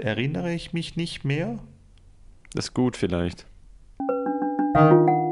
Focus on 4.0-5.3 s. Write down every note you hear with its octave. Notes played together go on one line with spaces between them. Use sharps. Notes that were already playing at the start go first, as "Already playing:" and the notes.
Already playing: C#4
B4
D4
D4
D4
D#3 F5
F4
F#5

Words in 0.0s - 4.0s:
erinnere ich mich nicht mehr. Das ist gut vielleicht.